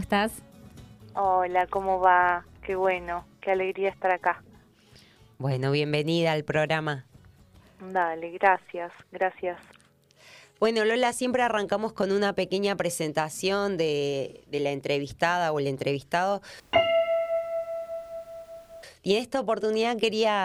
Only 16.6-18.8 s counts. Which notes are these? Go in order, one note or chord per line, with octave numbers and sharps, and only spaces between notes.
E5 C7 F7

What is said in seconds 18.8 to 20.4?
Y en esta oportunidad quería